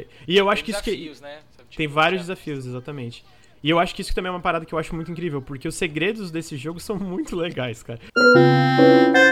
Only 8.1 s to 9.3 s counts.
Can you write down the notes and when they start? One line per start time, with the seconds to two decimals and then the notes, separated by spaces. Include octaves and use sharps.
8.16 B3 B4 F6
8.35 C#3 C4 F4
8.77 C#4 E4 B4
9.14 C5 F#5 A6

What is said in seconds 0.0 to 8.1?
manobra. E eu acho tem que desafios, isso que. Né? Tipo, tem vários desafios, exatamente. E eu acho que isso também é uma parada que eu acho muito incrível, porque os segredos desse jogo são muito legais, cara.